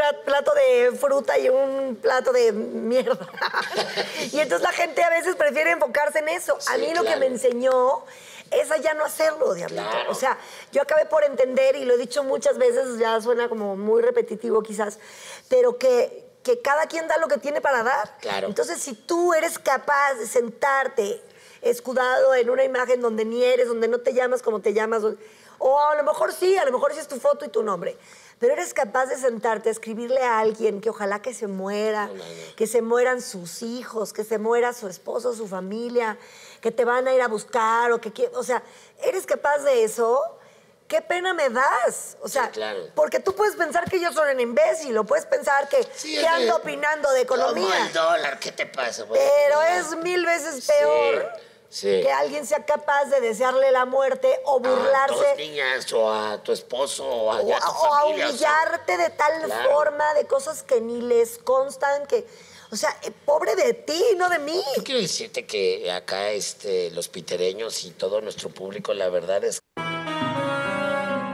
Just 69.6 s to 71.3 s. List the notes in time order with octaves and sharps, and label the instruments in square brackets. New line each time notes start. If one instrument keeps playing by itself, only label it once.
[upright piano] E3 [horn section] E4
[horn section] D#4
[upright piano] C#3
[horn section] C#4
[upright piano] G3
C4